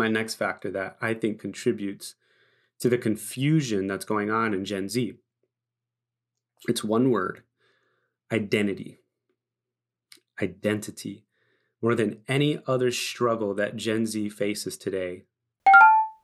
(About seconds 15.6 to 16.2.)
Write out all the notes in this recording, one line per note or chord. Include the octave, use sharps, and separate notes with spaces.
G5
F6
A5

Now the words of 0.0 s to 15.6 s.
my next factor that I think contributes to the confusion that's going on in Gen Z. It's one word identity. Identity. More than any other struggle that Gen Z faces today,